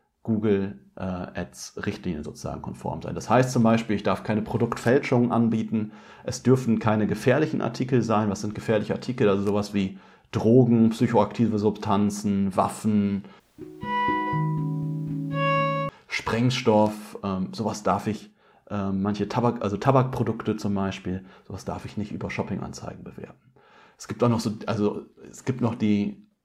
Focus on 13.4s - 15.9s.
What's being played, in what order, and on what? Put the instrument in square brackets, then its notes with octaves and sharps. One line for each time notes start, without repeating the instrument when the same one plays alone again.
[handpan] D#4 F#4
[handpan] G#3 [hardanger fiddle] B4
[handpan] D#4 F#4
D#3
G#3 C#4
D#3
G#3 C#4
[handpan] D#3 [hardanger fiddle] C#5
[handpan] A3 C#4